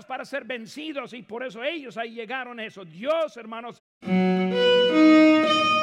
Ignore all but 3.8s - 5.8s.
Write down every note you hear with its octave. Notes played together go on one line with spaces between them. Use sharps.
F#3
B4
D#4
D#5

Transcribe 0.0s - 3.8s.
para ser vencidos y por eso ellos ahí llegaron a eso. Dios, hermanos,